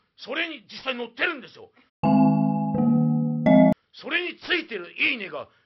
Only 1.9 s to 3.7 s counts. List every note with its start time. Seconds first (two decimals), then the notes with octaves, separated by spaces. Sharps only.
2.03 D#3 G#3 C4 G#5
2.74 D#3 A#3
3.46 F3 G#3 C4 D#5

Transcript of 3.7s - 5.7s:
それについてるいいねが